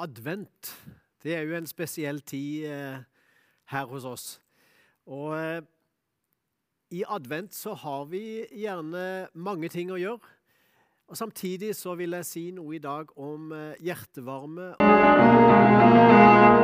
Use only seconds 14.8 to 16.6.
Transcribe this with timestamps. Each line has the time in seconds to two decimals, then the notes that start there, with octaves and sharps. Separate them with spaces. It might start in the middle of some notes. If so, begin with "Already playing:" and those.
Already playing: F#3 G#3 D4
14.89 G#4
15.03 D4
15.19 B2 A#3
15.34 G#4
15.50 B2 G#3
15.65 B2
15.80 A#3 F4
15.95 F3
16.10 G#3 B3
16.26 F4
16.41 A#3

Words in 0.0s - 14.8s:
advent. Det er jo en spesiell tid eh, her hos oss. Og eh, i advent så har vi gjerne mange ting å gjøre. Og Samtidig så vil jeg si noe i dag om eh, hjertevarme